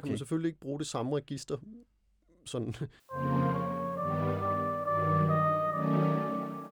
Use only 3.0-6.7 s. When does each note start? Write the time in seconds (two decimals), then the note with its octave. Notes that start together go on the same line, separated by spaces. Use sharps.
3.10 F2 C#3 F3 A#3 C5
3.54 C#5
3.97 G2 D#3 G3 B3 D5
4.42 D5
4.85 G2 D#3 F#3 D5
5.30 D#5
5.72 D#3 F#3 A3 C#4 D5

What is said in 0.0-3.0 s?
kan man selvfølgelig ikke bruge det samme register sådan